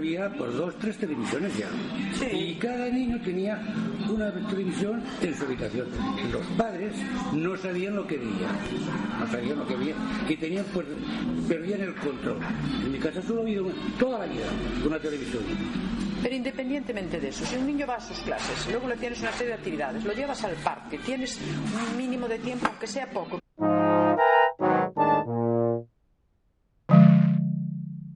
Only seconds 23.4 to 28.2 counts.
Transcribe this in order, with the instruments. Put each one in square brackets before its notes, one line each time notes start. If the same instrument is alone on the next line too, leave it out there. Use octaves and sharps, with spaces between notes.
[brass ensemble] G#2 F3 D#4
A#4 B4 E5 G5 G#5 A#5
G#2 B2 D#3 F#3
D#2 A2 D#3 G#3 D4 A5
A#2
[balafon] D3 F3 G#3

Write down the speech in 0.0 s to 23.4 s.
había por dos, tres televisiones ya. Y cada niño tenía una televisión en su habitación. Los padres no sabían lo que veían, no sabían lo que veían y tenían pues perdían el control. En mi casa solo ha habido una- toda la vida una televisión. Pero independientemente de eso, si un niño va a sus clases, luego le tienes una serie de actividades, lo llevas al parque, tienes un mínimo de tiempo, aunque sea poco,